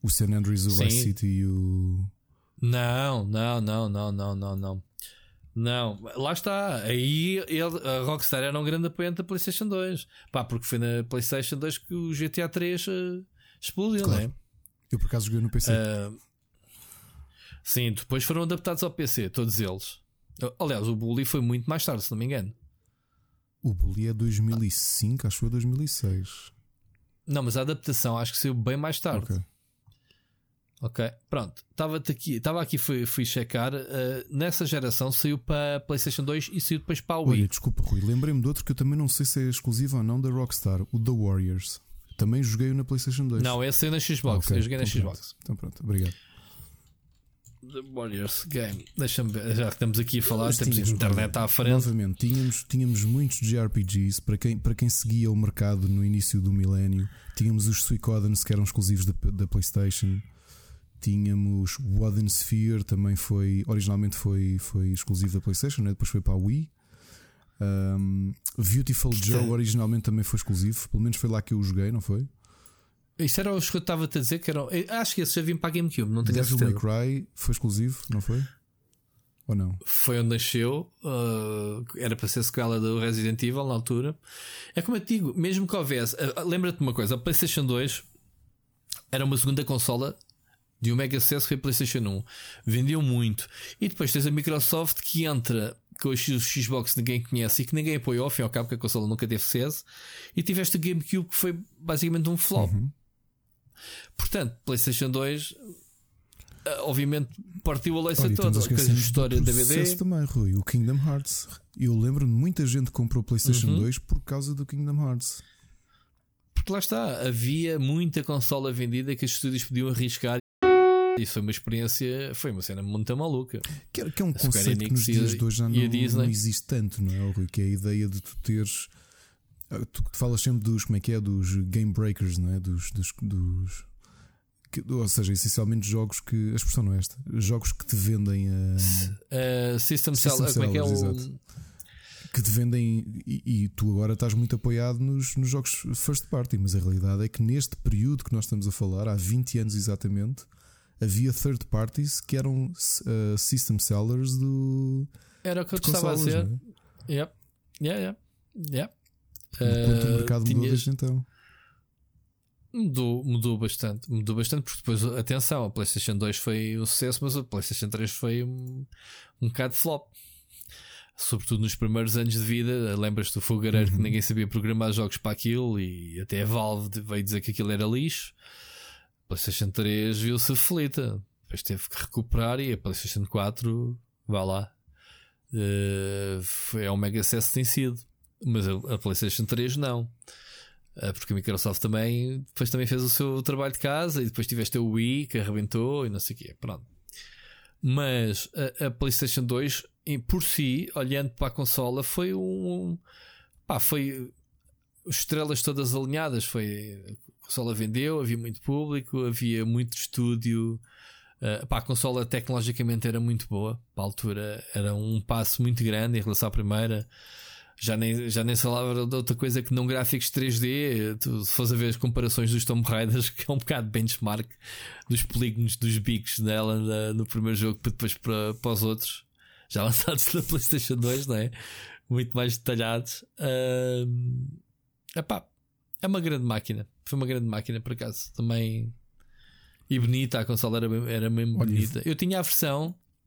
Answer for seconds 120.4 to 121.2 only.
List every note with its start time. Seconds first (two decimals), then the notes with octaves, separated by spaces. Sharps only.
120.63 F#4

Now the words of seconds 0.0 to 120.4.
O San Andreas, o Vice City e o. Não, não, não, não, não, não, não. Não, lá está. Aí ele, a Rockstar era um grande apoiante da PlayStation 2. Pá, porque foi na PlayStation 2 que o GTA 3 uh, explodiu, claro. não é? Eu por acaso joguei no PC. Uh, sim, depois foram adaptados ao PC, todos eles. Aliás, o Bully foi muito mais tarde, se não me engano. O Bully é 2005, acho que foi 2006. Não, mas a adaptação acho que saiu bem mais tarde. Ok. Ok, pronto. Estava aqui, estava aqui fui, fui checar. Uh, nessa geração saiu para a PlayStation 2 e saiu depois para a Wii. Olha, desculpa, Rui. Lembrei-me de outro que eu também não sei se é exclusivo ou não da Rockstar, o The Warriors. Também joguei na PlayStation 2. Não, esse saiu na Xbox. Okay, eu joguei na então Xbox. Pronto. Então pronto, obrigado. The Warriors Game. Deixa-me ver, já que estamos aqui a falar, temos tínhamos, internet à frente. Novamente, tínhamos, tínhamos muitos JRPGs para quem, para quem seguia o mercado no início do milénio. Tínhamos os Suicoden que eram exclusivos da, da PlayStation. Tínhamos Wooden Sphere, também foi. Originalmente foi, foi exclusivo da PlayStation, né? depois foi para a Wii. Um, Beautiful Joe originalmente também foi exclusivo, pelo menos foi lá que eu o joguei, não foi? Isso era os que eu estava a dizer que eram. Acho que esse já vinha para a GameCube, não tenho Devil May Cry foi exclusivo, não foi? Ou não? Foi onde nasceu, uh, era para ser sequela do Resident Evil na altura. É como eu te digo, mesmo que houvesse. Uh, Lembra-te de uma coisa: a PlayStation 2 era uma segunda consola de um mega sucesso que foi a PlayStation 1. Vendeu muito. E depois tens a Microsoft que entra com o Xbox que ninguém conhece e que ninguém apoiou, ao fim e ao cabo, que a consola nunca teve sucesso. E tiveste a GameCube que foi basicamente um flop. Uhum. Portanto, PlayStation 2 eh, obviamente partiu a leça toda. A história da DVD. também, Rui, o Kingdom Hearts. Eu lembro de muita gente que comprou PlayStation uhum. 2 por causa do Kingdom Hearts. Porque lá está, havia muita consola vendida que os estúdios podiam arriscar.